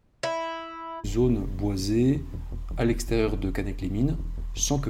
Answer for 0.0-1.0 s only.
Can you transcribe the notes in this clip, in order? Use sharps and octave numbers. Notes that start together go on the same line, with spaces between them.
E4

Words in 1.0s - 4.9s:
zone boisée à l'extérieur de Canec-les-Mines sans que